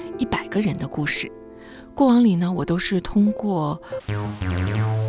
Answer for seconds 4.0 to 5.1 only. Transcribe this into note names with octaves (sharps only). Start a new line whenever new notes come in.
G#2
F#2
F2
F#2
G#2
A2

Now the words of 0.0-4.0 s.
一百个人的故事。过往里呢，我都是通过